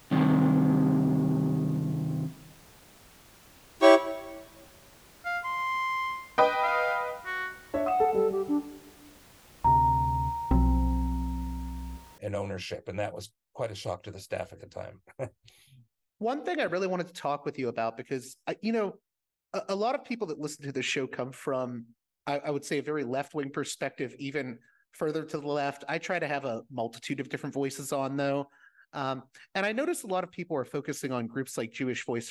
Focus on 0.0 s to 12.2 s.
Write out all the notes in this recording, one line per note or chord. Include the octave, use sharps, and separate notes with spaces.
G2 C3 D#3
E4 G4 C#5 C#6
F5
C6
B4 D#5 G5
F5
F#4
D4 C#5 E5
F#5 D#6 E7
A4
G3 A4
G4
D4
D2 C3 A#5
B1 F3 C4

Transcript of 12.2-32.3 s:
in ownership, and that was quite a shock to the staff at the time. One thing I really wanted to talk with you about because you know a, a lot of people that listen to this show come from, I, I would say, a very left wing perspective, even further to the left. I try to have a multitude of different voices on, though. Um, and I notice a lot of people are focusing on groups like Jewish Voice